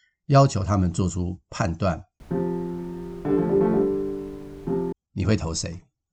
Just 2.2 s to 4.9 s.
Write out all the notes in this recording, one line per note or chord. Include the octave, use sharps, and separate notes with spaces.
C3 F3
D3 G3
F3 A3
D3 G3
F3 A3
D3 G3
C3 F3